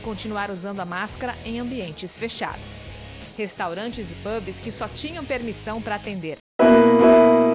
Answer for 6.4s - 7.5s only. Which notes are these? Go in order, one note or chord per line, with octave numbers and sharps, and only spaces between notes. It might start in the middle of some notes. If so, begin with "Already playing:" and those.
B2 A#3 E4 B4 E5
B2 A#3 E4 B4 E5